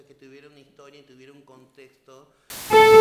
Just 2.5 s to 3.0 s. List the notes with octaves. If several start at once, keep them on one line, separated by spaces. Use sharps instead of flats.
A4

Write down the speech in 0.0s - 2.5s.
que tuviera una historia y tuviera un contexto